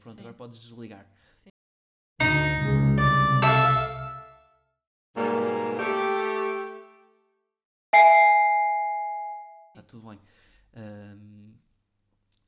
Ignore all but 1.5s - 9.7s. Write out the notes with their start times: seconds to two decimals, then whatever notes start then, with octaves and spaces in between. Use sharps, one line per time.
2.20 D2 D#4
2.62 C#2 G#3
2.98 C2 D5
3.42 A4 E5 F5 E6
5.16 G#2 B2 G3 A#3
5.79 A3 G4
7.93 E5 G#5 C7